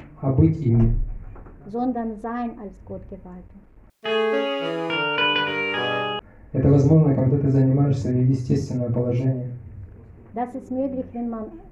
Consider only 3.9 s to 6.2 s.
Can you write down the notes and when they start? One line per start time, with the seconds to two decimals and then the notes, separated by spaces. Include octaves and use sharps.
4.05 A3 G#4
4.33 C#4
4.62 E3
4.90 D3 A#4
5.18 G2 B4
5.36 B4
5.46 G2 A#4
5.74 B2 G#4
6.03 B2